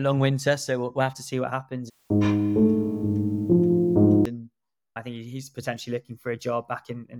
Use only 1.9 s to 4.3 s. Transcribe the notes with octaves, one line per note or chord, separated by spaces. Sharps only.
G#2
A3
G#2
F3
G#2